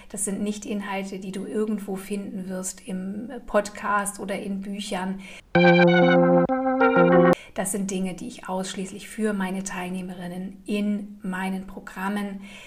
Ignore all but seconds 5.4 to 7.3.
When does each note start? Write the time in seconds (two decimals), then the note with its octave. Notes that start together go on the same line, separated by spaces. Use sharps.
5.55 F3 G5
5.87 F#5
6.02 C4
6.49 C4
6.81 A#4
6.96 F3
7.12 F#4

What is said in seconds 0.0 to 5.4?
Das sind nicht Inhalte, die du irgendwo finden wirst im Podcast oder in Büchern.